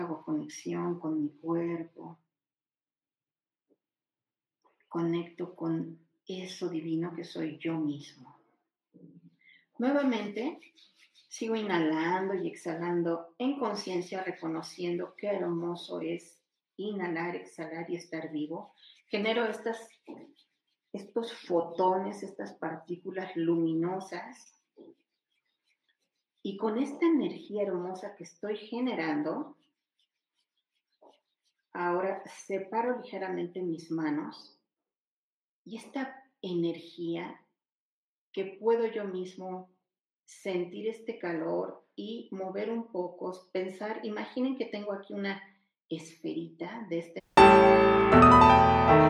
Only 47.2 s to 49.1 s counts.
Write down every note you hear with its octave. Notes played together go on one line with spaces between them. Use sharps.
A1 A2 G3 A5
E2 B2 A3 E6
D#6
B5
A5
G5
D#3 A3 E5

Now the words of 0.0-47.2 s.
hago conexión con mi cuerpo. Conecto con eso divino que soy yo mismo. Nuevamente, sigo inhalando y exhalando en conciencia, reconociendo qué hermoso es inhalar, exhalar y estar vivo, genero estas, estos fotones, estas partículas luminosas. Y con esta energía hermosa que estoy generando, ahora separo ligeramente mis manos y esta energía que puedo yo mismo sentir este calor y mover un poco, pensar, imaginen que tengo aquí una esferita de esta